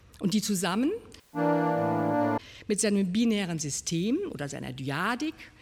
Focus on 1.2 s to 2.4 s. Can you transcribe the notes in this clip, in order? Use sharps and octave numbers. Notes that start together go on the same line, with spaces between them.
E3 A#3 D4
A2
A2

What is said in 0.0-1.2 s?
und die zusammen